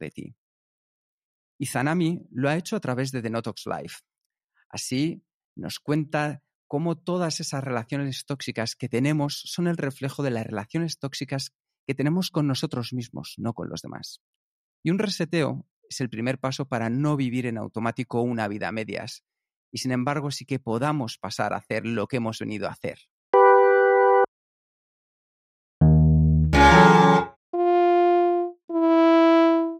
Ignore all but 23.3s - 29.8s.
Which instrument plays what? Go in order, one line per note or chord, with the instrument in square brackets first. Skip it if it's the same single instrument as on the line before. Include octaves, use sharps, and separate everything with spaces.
[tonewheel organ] G4 B4
[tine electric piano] D#2 [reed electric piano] D#3
[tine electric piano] C#2 [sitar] A#2 C#3
[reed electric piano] E3 F#3 [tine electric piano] A4 G5 A#5
[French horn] F4
E4